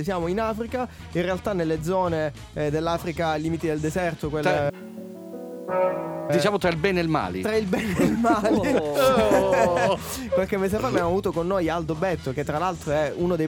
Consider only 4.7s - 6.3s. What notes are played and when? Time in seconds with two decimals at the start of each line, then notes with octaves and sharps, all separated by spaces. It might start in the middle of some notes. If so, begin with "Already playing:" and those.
Already playing: F#3
4.79 A2
4.97 F#3
5.15 E4
5.33 B3
5.51 B3
5.68 F2 F#3
5.87 E3
6.05 E3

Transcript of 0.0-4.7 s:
Siamo in Africa, in realtà nelle zone eh, dell'Africa ai limiti del deserto, quelle Tra-